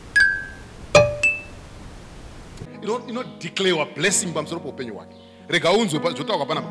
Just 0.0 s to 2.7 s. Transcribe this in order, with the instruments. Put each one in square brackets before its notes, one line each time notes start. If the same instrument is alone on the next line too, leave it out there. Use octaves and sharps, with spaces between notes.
[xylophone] G6 G#6
[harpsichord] D5 G#5
[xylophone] E7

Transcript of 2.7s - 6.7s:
ino- inodeclarewa blessing pamusoro poupenyu hwake. Rega unzwe zvotaurwa panapa.